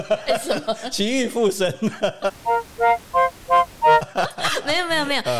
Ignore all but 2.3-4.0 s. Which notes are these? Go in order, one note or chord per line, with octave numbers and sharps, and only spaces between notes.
A#4 F5 A#5
A#4 F5 A#5
C5 F5 C6
C5 F5 C6
A#4 D#5 A#5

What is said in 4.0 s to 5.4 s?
没有没有没有，